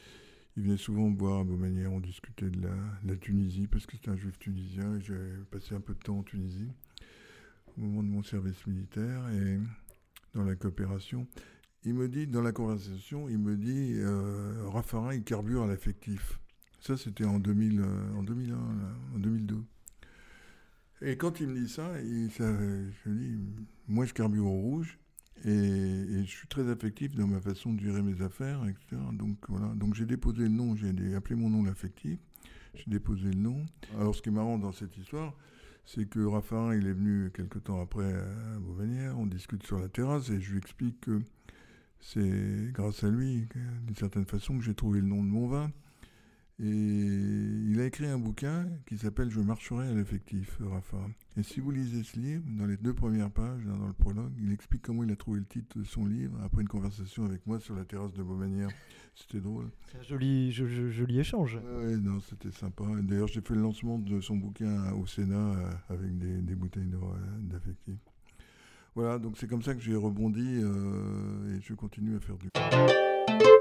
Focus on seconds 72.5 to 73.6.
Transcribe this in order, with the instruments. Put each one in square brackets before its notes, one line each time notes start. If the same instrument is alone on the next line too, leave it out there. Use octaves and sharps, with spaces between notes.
[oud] D2 A2 E3
C3 F3 D4
G4 D5
A3
A4 C5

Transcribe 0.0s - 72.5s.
Il venait souvent voir à Beaumanière, on discutait de la, la Tunisie parce que c'était un juif tunisien et j'avais passé un peu de temps en Tunisie au moment de mon service militaire et dans la coopération il me dit, dans la conversation, il me dit, euh, Raffarin, il carbure à l'affectif. Ça, c'était en, 2000, euh, en 2001, là, en 2002. Et quand il me dit ça, je dis, moi, je carbure au rouge, et, je suis très affectif dans ma façon de gérer mes affaires, etc. Donc, voilà. Donc, j'ai déposé le nom, j'ai appelé mon nom l'affectif, j'ai déposé le nom. Alors, ce qui est marrant dans cette histoire, c'est que Raffarin, il est venu quelque temps après à Beaumanière, on discute sur la terrasse, et je lui explique que c'est grâce à lui, d'une certaine façon, que j'ai trouvé le nom de mon vin. Et il a écrit un bouquin qui s'appelle Je marcherai à l'effectif, Rafa. Et si vous lisez ce livre, dans les deux premières pages, dans le prologue, il explique comment il a trouvé le titre de son livre après une conversation avec moi sur la terrasse de Beaumanière. C'était drôle. C'est un joli, jo- jo- joli échange. Ouais, non, c'était sympa. D'ailleurs, j'ai fait le lancement de son bouquin au Sénat euh, avec des, des bouteilles de- euh, d'affectif. Voilà, donc c'est comme ça que j'ai rebondi euh, et je continue à faire du